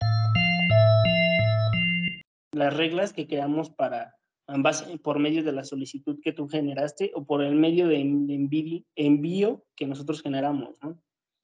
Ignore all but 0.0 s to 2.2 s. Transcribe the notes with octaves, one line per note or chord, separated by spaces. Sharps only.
A2 F5
F3 F5
A2 E5
F3
A2
F3